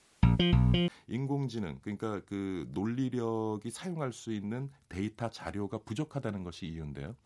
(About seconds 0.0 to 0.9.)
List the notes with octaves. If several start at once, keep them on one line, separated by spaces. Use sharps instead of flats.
A#1
F3
B1
F3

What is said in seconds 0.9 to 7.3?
인공지능 그러니까 그 논리력이 사용할 수 있는 데이터 자료가 부족하다는 것이 이유인데요.